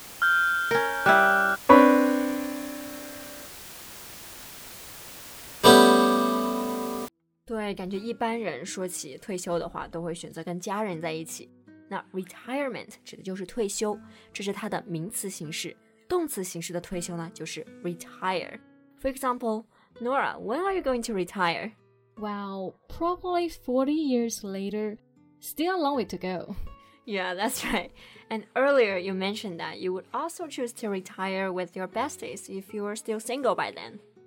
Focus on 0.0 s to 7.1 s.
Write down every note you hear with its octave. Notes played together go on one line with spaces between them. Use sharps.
F6 G6
C#4 A#4
G3 E4 D6 F#6
C4 D4 B4 C#5
G3 A3 B3 C#4 G4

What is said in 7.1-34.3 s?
对，感觉一般人说起退休的话，都会选择跟家人在一起。那 retirement 指的就是退休，这是它的名词形式。动词形式的退休呢，就是 retire。For example, Norah, when are you going to retire? Well, probably 40 years later. Still a long way to go. Yeah, that's right. And earlier you mentioned that you would also choose to retire with your besties if you were still single by then.